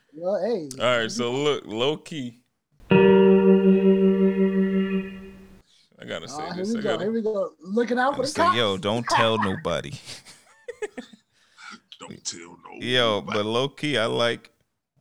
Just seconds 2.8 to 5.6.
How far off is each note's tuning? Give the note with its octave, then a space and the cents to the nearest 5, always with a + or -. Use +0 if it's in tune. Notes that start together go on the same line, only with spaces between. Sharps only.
G3 -30 A#4 +5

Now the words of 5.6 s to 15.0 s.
I gotta say here this. we I go. gotta, Here we go. Looking out I for the say, cops. yo, don't tell nobody. Don't tell no. Yo, but low key, I like,